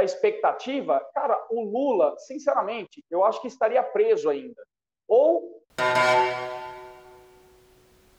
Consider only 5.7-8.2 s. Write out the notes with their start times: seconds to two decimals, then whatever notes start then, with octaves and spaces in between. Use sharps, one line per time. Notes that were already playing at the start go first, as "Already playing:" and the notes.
5.78 B2
5.95 B2